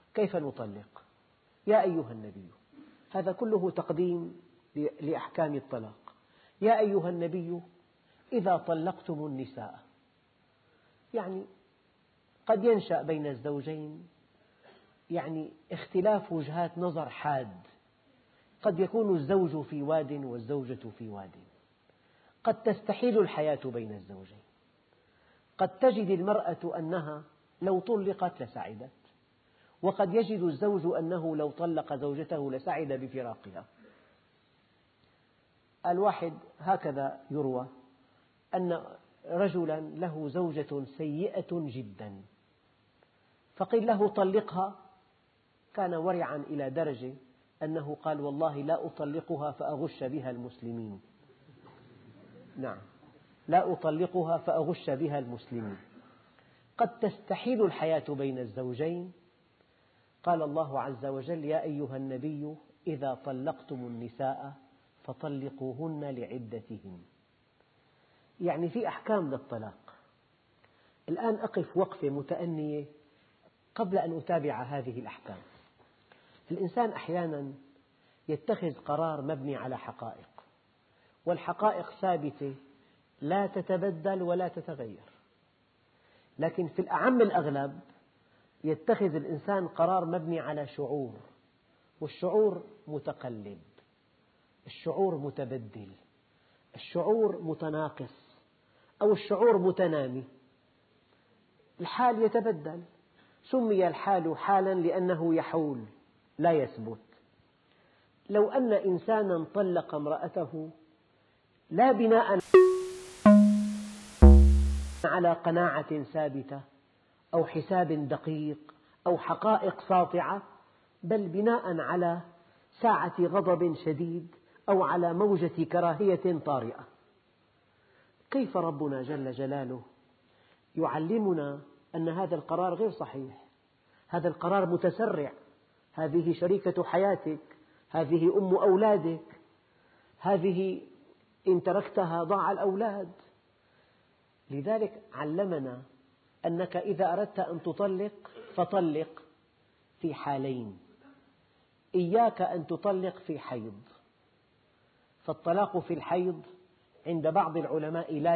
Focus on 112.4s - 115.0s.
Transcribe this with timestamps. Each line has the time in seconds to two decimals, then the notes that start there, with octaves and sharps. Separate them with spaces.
112.54 F#4
113.26 G#3
114.22 C#2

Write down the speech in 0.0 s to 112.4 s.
كيف نطلق؟ يا أيها النبي هذا كله تقديم لأحكام الطلاق. يا أيها النبي إذا طلقتم النساء يعني قد ينشأ بين الزوجين يعني اختلاف وجهات نظر حاد. قد يكون الزوج في واد والزوجة في واد. قد تستحيل الحياة بين الزوجين. قد تجد المرأة أنها لو طلقت لسعدت. وقد يجد الزوج أنه لو طلق زوجته لسعد بفراقها. الواحد هكذا يروى أن رجلا له زوجة سيئة جدا فقيل له طلقها كان ورعا إلى درجة أنه قال والله لا أطلقها فأغش بها المسلمين. نعم لا أطلقها فأغش بها المسلمين. قد تستحيل الحياة بين الزوجين قال الله عز وجل يا أيها النبي إذا طلقتم النساء فطلقوهن لعدتهن. يعني في أحكام للطلاق. الآن أقف وقفة متأنية قبل أن أتابع هذه الأحكام. الإنسان أحيانا يتخذ قرار مبني على حقائق والحقائق ثابتة لا تتبدل ولا تتغير. لكن في الأعم الأغلب يتخذ الإنسان قرار مبني على شعور والشعور متقلب الشعور متبدل الشعور متناقص أو الشعور متنامي. الحال يتبدل. سمي الحال حالا لأنه يحول لا يثبت. لو أن إنسانا طلق امرأته لا بناء